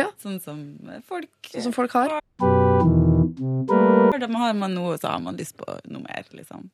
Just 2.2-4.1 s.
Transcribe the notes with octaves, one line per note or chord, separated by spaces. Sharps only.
F#2 B2 G4 B4
E2 B2 D#3 E3
C3
G3 A3 A#3 A#4 B4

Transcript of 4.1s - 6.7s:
De har man noe, så har man lyst på noe mer, liksom.